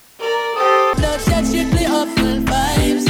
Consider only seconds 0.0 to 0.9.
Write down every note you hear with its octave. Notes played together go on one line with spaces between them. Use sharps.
A#4 D5
G4 A4 C5 D#6